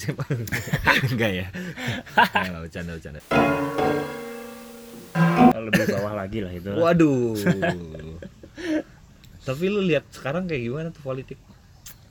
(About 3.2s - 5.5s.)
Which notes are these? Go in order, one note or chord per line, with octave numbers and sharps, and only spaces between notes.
C#3 A#4 C#5 E5 F5 G#5
D3 A#3
A#2 E3
B2 A#3 B3